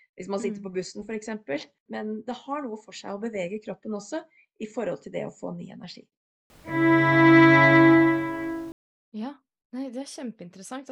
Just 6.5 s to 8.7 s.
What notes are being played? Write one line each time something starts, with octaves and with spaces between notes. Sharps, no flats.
C#3 E4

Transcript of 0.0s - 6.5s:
hvis man sitter mm. på bussen f.eks. Men det har noe for seg å bevege kroppen også i forhold til det å få ny energi.